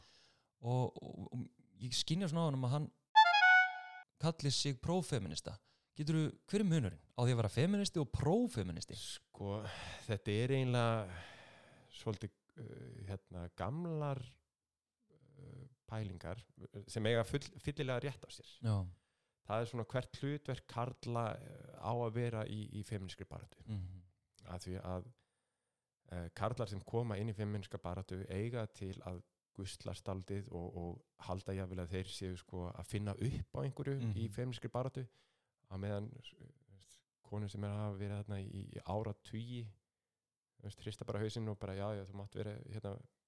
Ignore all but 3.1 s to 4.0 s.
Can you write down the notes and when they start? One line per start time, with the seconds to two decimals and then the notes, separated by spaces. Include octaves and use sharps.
3.17 A5
3.25 F5
3.33 G#5
3.42 F#5